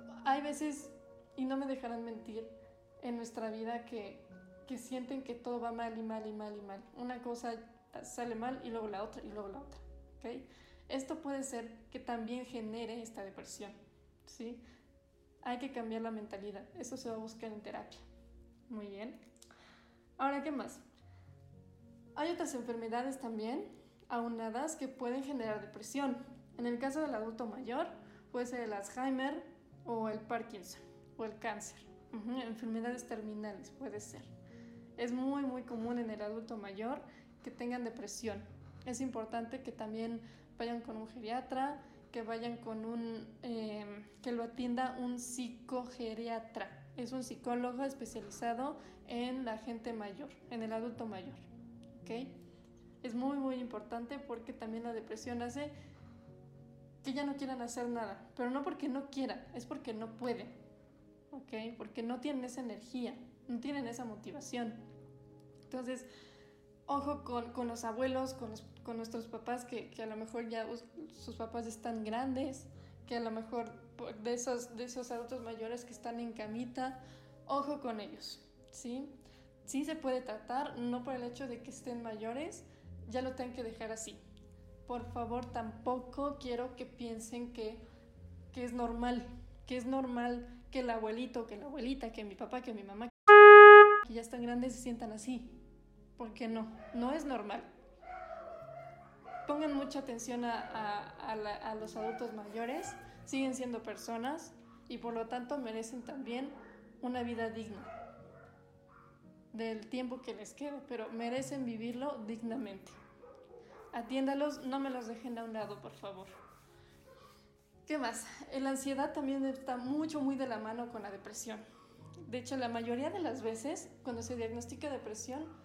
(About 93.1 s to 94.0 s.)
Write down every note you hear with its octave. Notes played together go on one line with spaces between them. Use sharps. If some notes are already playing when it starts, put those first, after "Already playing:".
G#4